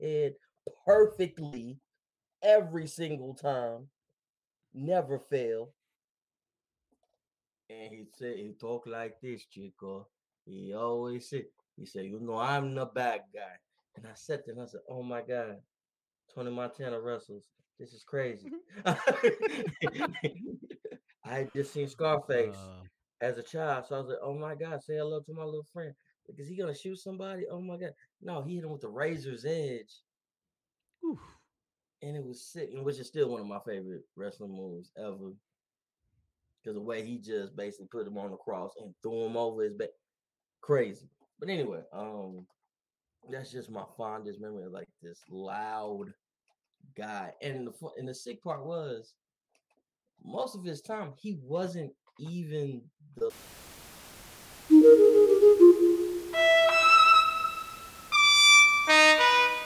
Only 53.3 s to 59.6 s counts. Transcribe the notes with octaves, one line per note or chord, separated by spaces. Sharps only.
D#4
A#4
G#4
G#4
G4
G#4
F4
E5
E6
D6
D#4
B4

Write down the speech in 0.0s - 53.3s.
head perfectly every single time, never fail. And he said he talked like this, Chico. He always said, he said, you know, I'm the bad guy. And I said to him, I said, Oh my God, Tony Montana wrestles. This is crazy. I had just seen Scarface uh, as a child. So I was like, oh my God, say hello to my little friend. Like, is he gonna shoot somebody? Oh my God. No, he hit him with the razor's edge. oof. And it was sick, and which is still one of my favorite wrestling moves ever. Because the way he just basically put him on the cross and threw him over his back. Crazy. But anyway, um, that's just my fondest memory of like this loud guy. And the and the sick part was most of his time he wasn't even the